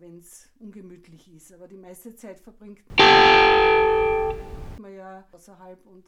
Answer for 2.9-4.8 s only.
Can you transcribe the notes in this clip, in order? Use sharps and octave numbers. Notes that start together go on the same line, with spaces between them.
G4 A4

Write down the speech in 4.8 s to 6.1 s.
man ja außerhalb und